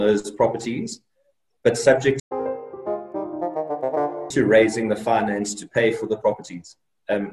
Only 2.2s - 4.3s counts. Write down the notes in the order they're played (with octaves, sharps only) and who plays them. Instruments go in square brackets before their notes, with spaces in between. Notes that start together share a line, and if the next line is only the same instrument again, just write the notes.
[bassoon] C4 [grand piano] G#4
[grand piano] A#4
C5
G4
[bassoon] G#3 [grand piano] F4
[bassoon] G3 [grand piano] D#4
[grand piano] F4
D#4
[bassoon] F3
D#3
D3
C3
D#3
[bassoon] D3 [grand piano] F4